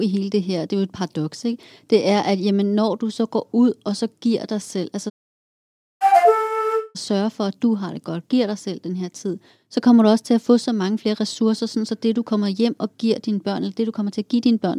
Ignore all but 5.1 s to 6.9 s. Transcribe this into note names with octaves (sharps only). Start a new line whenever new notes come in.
G5
F5
A4